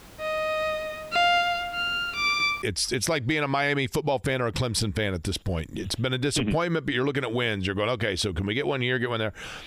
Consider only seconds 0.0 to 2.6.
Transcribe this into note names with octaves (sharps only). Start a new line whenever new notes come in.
D#5
F5
F6
D6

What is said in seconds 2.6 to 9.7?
It's it's like being a Miami football fan or a Clemson fan at this point. It's been a disappointment, mm-hmm. but you're looking at wins. You're going, okay, so can we get one here, get one there?